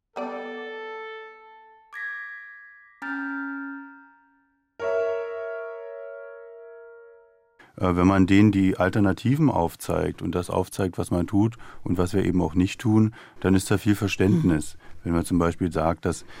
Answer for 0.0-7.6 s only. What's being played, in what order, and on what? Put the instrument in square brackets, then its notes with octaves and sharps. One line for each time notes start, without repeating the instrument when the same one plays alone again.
[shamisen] G3 B3 D5 [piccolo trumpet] A4
[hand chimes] D6 G#6 A#6 B6
C#4 G#5 A#5 F6 G6 A6
[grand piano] A#4 C#5 E5